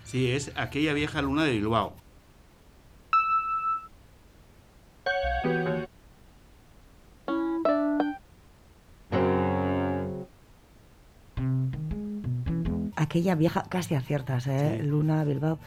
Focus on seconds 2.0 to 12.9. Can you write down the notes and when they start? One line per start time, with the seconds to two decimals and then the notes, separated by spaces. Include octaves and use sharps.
3.13 E6
5.06 C#5 F#5 G6
5.23 B1 F5
5.44 E3 B3 F#4 G4 B4
5.66 D#2
7.28 C#4 E4
7.65 D4 D5 E5
8.00 G5
9.12 F#2 C#3 F#3 C4
11.37 C3
11.73 D#3
11.91 G#3
12.24 B2
12.46 E3 C#4
12.65 E2 G#3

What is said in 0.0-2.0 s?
Sí, es aquella vieja luna de Bilbao.